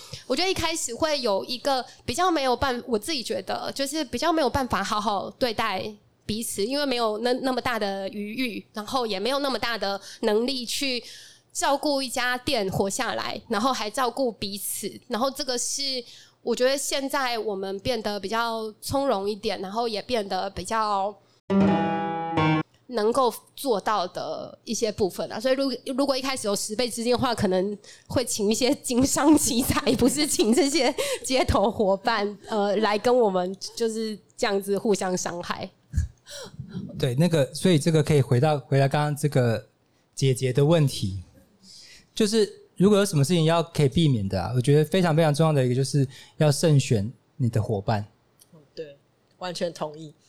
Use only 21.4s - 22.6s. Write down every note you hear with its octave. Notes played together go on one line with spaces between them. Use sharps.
G3
D#3
E3
D#3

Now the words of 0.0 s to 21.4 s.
我觉得一开始会有一个比较没有办，我自己觉得就是比较没有办法好好对待彼此，因为没有那那么大的余裕，然后也没有那么大的能力去。照顾一家店活下来，然后还照顾彼此，然后这个是我觉得现在我们变得比较从容一点，然后也变得比较